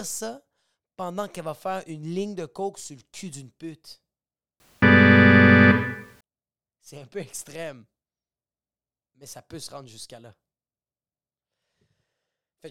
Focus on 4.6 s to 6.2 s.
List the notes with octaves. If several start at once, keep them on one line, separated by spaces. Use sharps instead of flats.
G2 B2 G#3 B3 A4 D5